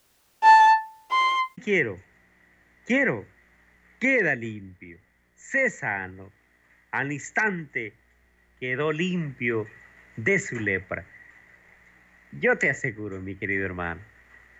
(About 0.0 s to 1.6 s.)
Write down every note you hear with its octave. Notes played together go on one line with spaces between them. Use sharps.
A5
C6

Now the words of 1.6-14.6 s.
quiero, quiero. Queda limpio, sé sano. Al instante quedó limpio de su lepra. Yo te aseguro, mi querido hermano,